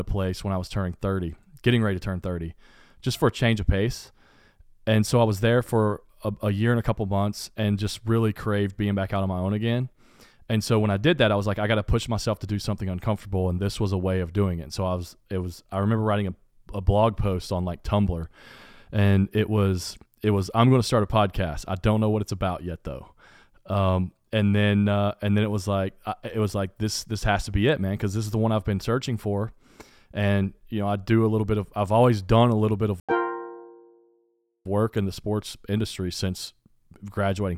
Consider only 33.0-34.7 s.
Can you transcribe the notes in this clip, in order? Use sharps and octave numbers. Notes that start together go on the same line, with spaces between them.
F4 A#4 G5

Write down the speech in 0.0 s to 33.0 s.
a place when I was turning thirty, getting ready to turn thirty, just for a change of pace. And so I was there for a, a year and a couple months and just really craved being back out on my own again. And so when I did that, I was like, I got to push myself to do something uncomfortable, and this was a way of doing it. So I was, it was. I remember writing a, a blog post on like Tumblr, and it was, it was, I'm going to start a podcast. I don't know what it's about yet, though. Um, and then, uh, and then it was like, it was like this, this has to be it, man, because this is the one I've been searching for. And you know, I do a little bit of, I've always done a little bit of